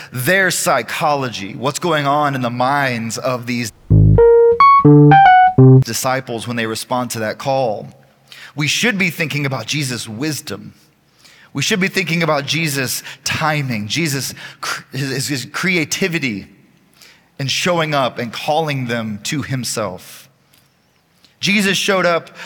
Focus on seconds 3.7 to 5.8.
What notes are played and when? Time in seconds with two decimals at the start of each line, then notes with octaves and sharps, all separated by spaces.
3.91 G#1
4.18 A#4
4.60 C#6
4.85 D3
5.11 G5
5.26 F#5
5.58 C3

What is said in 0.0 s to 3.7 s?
their psychology, what's going on in the minds of these